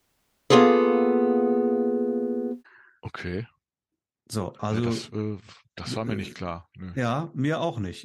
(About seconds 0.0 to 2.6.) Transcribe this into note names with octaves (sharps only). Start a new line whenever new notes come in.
A#3 B3 F4 G#4 A4